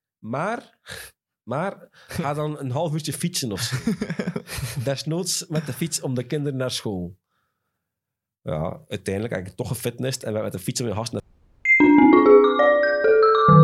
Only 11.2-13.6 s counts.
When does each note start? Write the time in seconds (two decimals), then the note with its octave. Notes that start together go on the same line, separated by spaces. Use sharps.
11.65 C7
11.80 D4
11.98 C4
12.13 F4
12.26 G#4
12.44 D6
12.59 D5
12.83 G6
13.04 A4
13.23 E6
13.35 D6
13.48 D#3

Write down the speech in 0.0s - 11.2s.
maar, maar ga dan een half uurtje fietsen of zo. Desnoods met de fiets om de kinderen naar school. Ja, uiteindelijk heb ik toch gefitnessd en we met de fiets om je gast naar